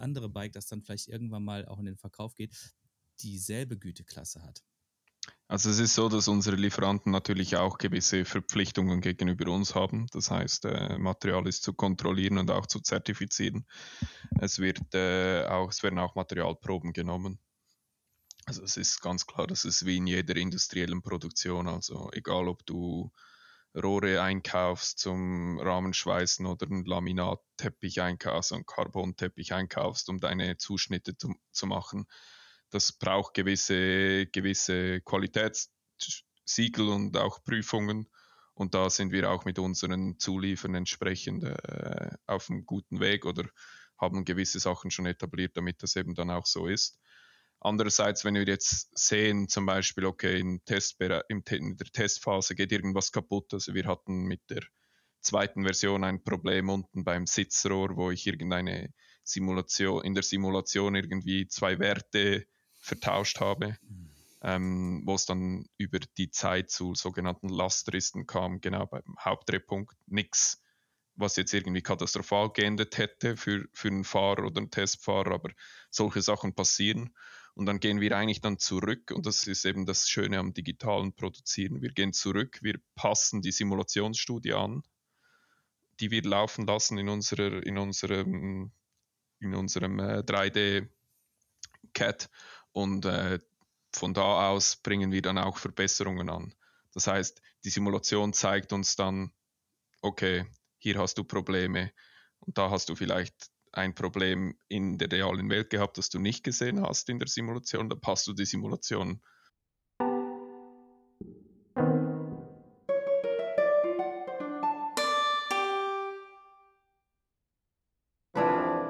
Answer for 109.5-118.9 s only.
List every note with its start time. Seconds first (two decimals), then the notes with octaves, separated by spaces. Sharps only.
110.00 B3 G4 A5 A#5
111.76 D#3 B3 C4
112.89 C#5
113.07 C#5
113.24 A#4
113.39 E5
113.58 D5
113.84 F4
113.99 F#5
114.27 C5
114.40 D4
114.63 A5
114.97 D5
115.51 G4
118.35 C2 F2 E3 F3 D4 B4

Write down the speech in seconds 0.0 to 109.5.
andere Bike, das dann vielleicht irgendwann mal auch in den Verkauf geht, dieselbe Güteklasse hat. Also es ist so, dass unsere Lieferanten natürlich auch gewisse Verpflichtungen gegenüber uns haben. Das heißt, äh, Material ist zu kontrollieren und auch zu zertifizieren. Es wird äh, auch, es werden auch Materialproben genommen Also es ist ganz klar, das ist wie in jeder industriellen Produktion. Also egal, ob du Rohre einkaufst zum Rahmenschweißen oder einen Laminatteppich einkaufst, einen Carbonteppich einkaufst, um deine Zuschnitte zu, zu machen. Das braucht gewisse, gewisse Qualitätssiegel und auch Prüfungen. Und da sind wir auch mit unseren Zuliefern entsprechend äh, auf einem guten Weg oder haben gewisse Sachen schon etabliert, damit das eben dann auch so ist. Andererseits, wenn wir jetzt sehen, zum Beispiel, okay, in, in der Testphase geht irgendwas kaputt. Also wir hatten mit der zweiten Version ein Problem unten beim Sitzrohr, wo ich irgendeine Simulation, in der Simulation irgendwie zwei Werte vertauscht habe, ähm, wo es dann über die Zeit zu sogenannten Lastristen kam, genau beim Hauptdrehpunkt. Nix was jetzt irgendwie katastrophal geendet hätte für, für einen Fahrer oder einen Testfahrer, aber solche Sachen passieren. Und dann gehen wir eigentlich dann zurück und das ist eben das Schöne am digitalen Produzieren. Wir gehen zurück, wir passen die Simulationsstudie an, die wir laufen lassen in, unserer, in unserem, in unserem äh, 3D-CAD und äh, von da aus bringen wir dann auch Verbesserungen an. Das heißt, die Simulation zeigt uns dann, okay, hier hast du Probleme und da hast du vielleicht ein Problem in der realen Welt gehabt, das du nicht gesehen hast in der Simulation, da passt du die Simulation.